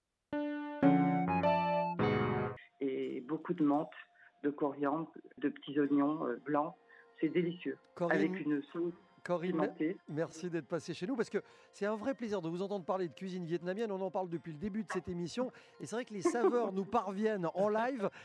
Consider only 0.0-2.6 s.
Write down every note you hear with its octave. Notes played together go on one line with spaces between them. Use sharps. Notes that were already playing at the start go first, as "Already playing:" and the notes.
D4
D3 F3 C#4 F#5
F#2 G#5
D5 E5 A5
D2 G#2 B2 G3 F#4 G#4